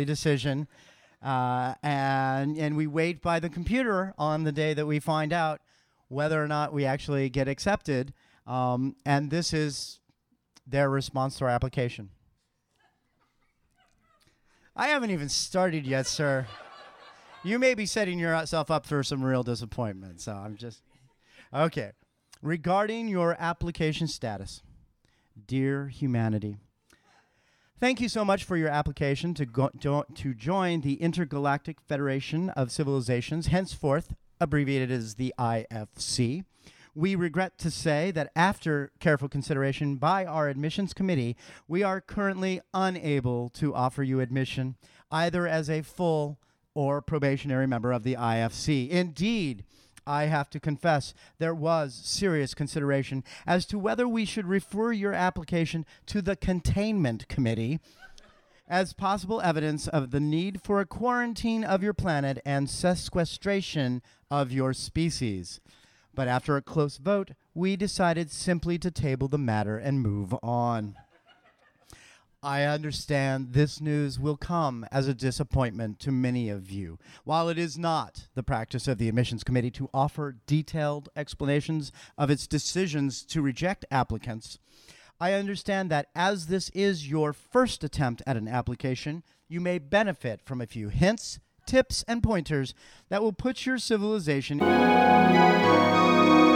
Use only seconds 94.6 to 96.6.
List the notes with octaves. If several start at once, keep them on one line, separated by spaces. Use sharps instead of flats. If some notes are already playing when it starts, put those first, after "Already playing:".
Already playing: F#2 F3 G#3 B3 F#5
G#5
B5
G#2 F3 B3 D#4 C#6
D#6
C#6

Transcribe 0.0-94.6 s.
decision. Uh, and and we wait by the computer on the day that we find out whether or not we actually get accepted. Um, and this is their response to our application. I haven't even started yet, sir. You may be setting yourself up for some real disappointment. So I'm just okay. Regarding your application status, dear humanity. Thank you so much for your application to, go, to, to join the Intergalactic Federation of Civilizations, henceforth abbreviated as the IFC. We regret to say that after careful consideration by our admissions committee, we are currently unable to offer you admission either as a full or probationary member of the IFC. Indeed, I have to confess, there was serious consideration as to whether we should refer your application to the Containment Committee as possible evidence of the need for a quarantine of your planet and sequestration of your species. But after a close vote, we decided simply to table the matter and move on. I understand this news will come as a disappointment to many of you. While it is not the practice of the admissions committee to offer detailed explanations of its decisions to reject applicants, I understand that as this is your first attempt at an application, you may benefit from a few hints, tips, and pointers that will put your civilization